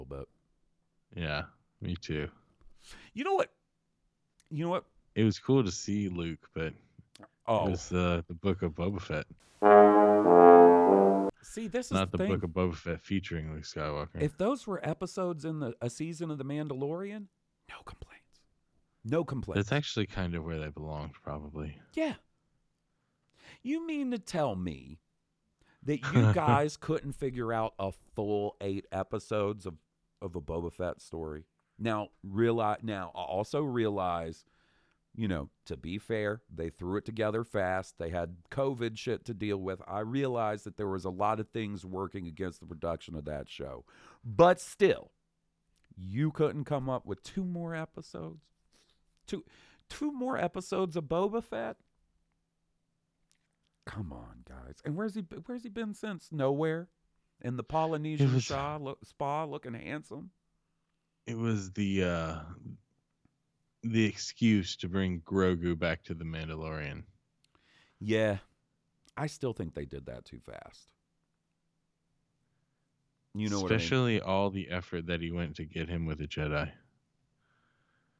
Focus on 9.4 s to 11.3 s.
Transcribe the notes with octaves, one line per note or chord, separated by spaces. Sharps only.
G#2
G#2
F2
G2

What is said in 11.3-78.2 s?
see, this is not the the book of Boba Fett featuring Luke Skywalker. If those were episodes in the a season of The Mandalorian, no complaints. No complaints. That's actually kind of where they belonged, probably. yeah. You mean to tell me that you guys couldn't figure out a full eight episodes of, of a Boba Fett story? Now realize now I also realize, you know, to be fair, they threw it together fast. They had COVID shit to deal with. I realized that there was a lot of things working against the production of that show. But still, you couldn't come up with two more episodes? Two two more episodes of Boba Fett? Come on, guys. And where's he where's he been since? Nowhere. In the Polynesian was- spa, look, spa looking handsome. It was the uh, the excuse to bring Grogu back to the Mandalorian. Yeah. I still think they did that too fast. You know what I mean? Especially all the effort that he went to get him with a Jedi.